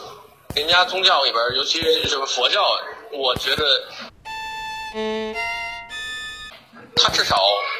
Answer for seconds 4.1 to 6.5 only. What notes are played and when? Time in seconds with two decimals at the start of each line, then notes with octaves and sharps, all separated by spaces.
4.25 A5
4.94 A3
5.35 F5 A#5
5.90 D#6 A6